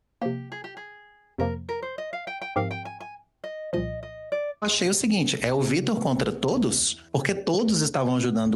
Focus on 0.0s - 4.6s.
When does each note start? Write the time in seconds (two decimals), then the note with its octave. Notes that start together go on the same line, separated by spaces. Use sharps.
0.21 C3 F3 A#3 G4
0.52 G#4
0.64 G4
0.77 G#4
1.38 F2 C3 F3 A#3 A#4
1.69 A#4
1.82 C5
1.98 D#5
2.13 F5
2.27 G5
2.42 G5
2.56 G#2 F3 C4 G4 A#4 F5
2.71 G5
2.85 G#5
3.00 G#5
3.44 D#5
3.73 C2 A#2 F3 D#5
4.03 D#5
4.32 D5